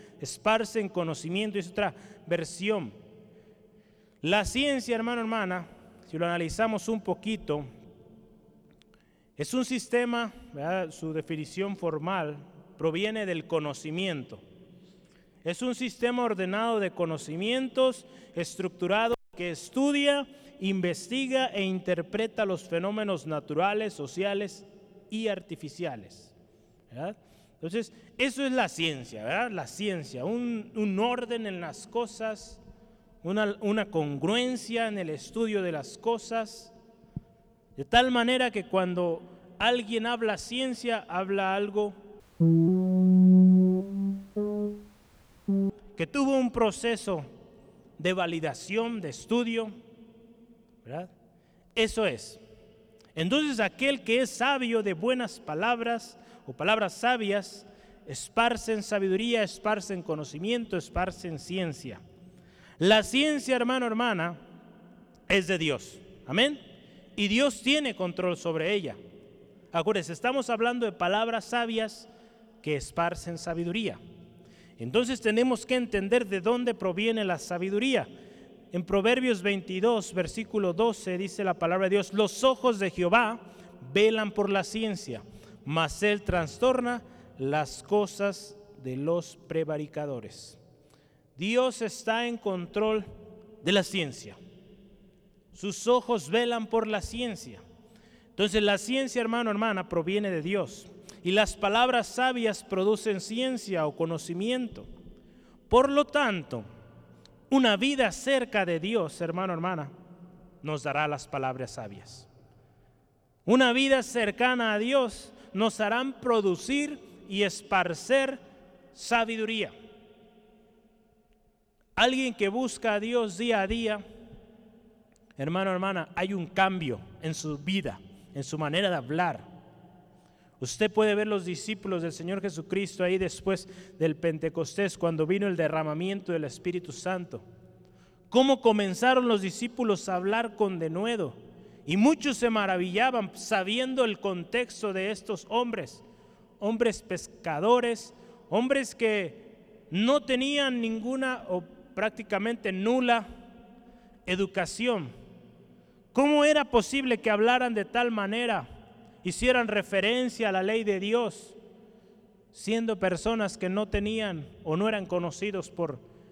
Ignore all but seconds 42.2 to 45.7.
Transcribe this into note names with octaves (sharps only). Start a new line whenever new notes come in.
E3
F#3
G3
G#3
G3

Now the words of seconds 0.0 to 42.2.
esparcen conocimiento, es otra versión. La ciencia, hermano, hermana, si lo analizamos un poquito, es un sistema, su definición formal proviene del conocimiento. Es un sistema ordenado de conocimientos, estructurado, que estudia, investiga e interpreta los fenómenos naturales, sociales y artificiales. Entonces, eso es la ciencia, ¿verdad? La ciencia, un, orden en las cosas, una, una congruencia en el estudio de las cosas de tal manera que cuando alguien habla ciencia, habla algo